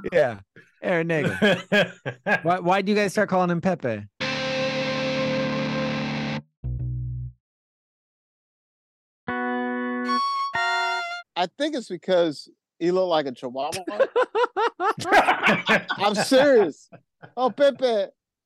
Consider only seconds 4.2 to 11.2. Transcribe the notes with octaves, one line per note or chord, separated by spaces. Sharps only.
D2 C4 C5
B1
B1
B3 F#4
C#6
F#4 F5 A#5